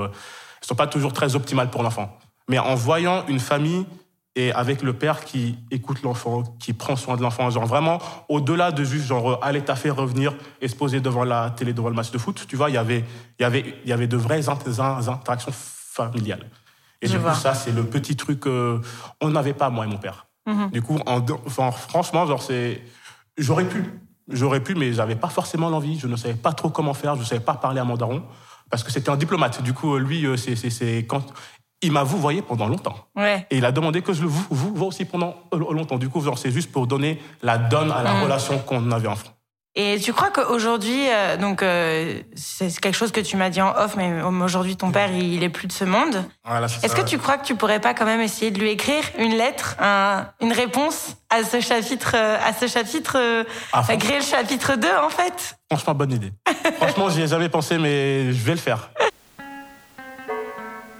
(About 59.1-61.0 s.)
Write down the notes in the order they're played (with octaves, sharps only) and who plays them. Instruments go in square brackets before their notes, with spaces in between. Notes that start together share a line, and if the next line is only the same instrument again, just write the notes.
[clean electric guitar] C#4
C4
C4
[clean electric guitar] B3 [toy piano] A4 C#5 F#5 A#5 C#6
[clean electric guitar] A3